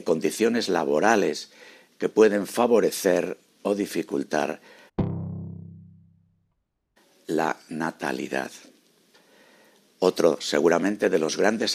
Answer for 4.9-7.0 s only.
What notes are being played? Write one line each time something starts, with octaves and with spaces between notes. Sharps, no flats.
G2 C3 E3 G3